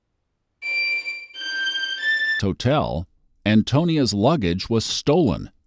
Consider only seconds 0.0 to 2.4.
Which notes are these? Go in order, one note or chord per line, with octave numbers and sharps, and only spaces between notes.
D7
G6
A6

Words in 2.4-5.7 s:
hotel, Antonia's luggage was stolen,